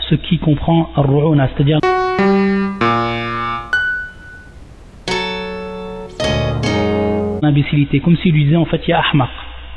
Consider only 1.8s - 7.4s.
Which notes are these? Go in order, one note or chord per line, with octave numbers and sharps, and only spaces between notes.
F#4
G3
A#2
F#6
F#3 A4
D2 A#2 C#4 D#5
F#2 G#3 C#4 D#4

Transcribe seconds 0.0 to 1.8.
ce qui comprend ar c'est-à-dire